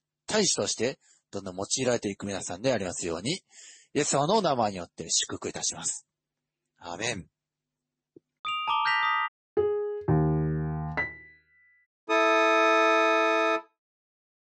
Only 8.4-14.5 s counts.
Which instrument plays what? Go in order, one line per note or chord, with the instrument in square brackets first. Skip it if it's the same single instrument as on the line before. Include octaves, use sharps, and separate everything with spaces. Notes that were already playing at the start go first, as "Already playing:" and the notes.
[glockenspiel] D#6 D7 F7
A5 A#5 D6 G7
F6 G6 A#6 B6 F7
D#6 B6
[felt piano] G#4
D#2
B6
[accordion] E4 A4 D#6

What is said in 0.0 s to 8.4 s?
大使として、どんどん用いられていく皆さんでありますように、イエス様のお名前によって祝福いたします。アーメン。